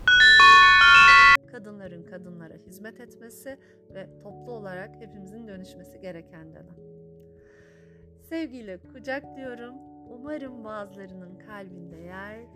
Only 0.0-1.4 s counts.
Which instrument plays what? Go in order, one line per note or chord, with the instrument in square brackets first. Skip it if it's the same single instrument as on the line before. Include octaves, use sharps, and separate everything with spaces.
[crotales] F#6
A6
C#6
C#7
F6
E7
B6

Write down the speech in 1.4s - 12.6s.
Kadınların kadınlara hizmet etmesi ve toplu olarak hepimizin dönüşmesi gereken dönem. Sevgiyle kucaklıyorum. Umarım bazılarının kalbinde yer